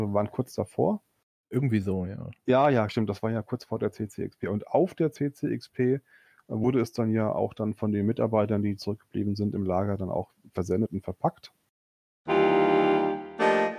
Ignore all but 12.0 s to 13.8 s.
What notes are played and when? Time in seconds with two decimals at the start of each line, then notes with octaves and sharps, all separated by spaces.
12.29 D#2 E3 G3 D#4 F4 G4
13.40 F3 A3 A#3 D4 G4 D#5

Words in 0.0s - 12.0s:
oder wir waren kurz davor. Irgendwie so, ja. Ja, ja, stimmt. Das war ja kurz vor der CCXP. Und auf der CCXP wurde es dann ja auch dann von den Mitarbeitern, die zurückgeblieben sind im Lager, dann auch versendet und verpackt.